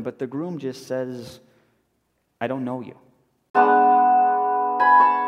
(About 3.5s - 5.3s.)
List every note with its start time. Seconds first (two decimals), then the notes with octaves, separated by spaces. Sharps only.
3.55 G#3 B3 D4 F#5 A5
4.80 G#5 B5
5.00 A5 C#6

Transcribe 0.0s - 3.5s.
but the groom just says, I don't know you.